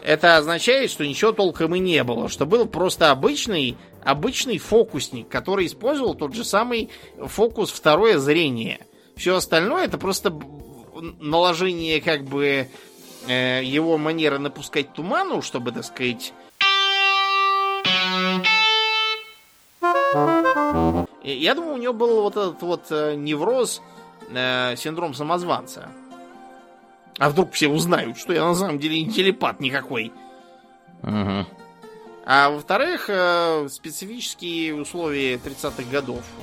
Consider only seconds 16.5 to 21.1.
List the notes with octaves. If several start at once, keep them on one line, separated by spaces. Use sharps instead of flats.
G4
F#3
A4
F4
C#5
D3
E4
C5
D4
E2
F2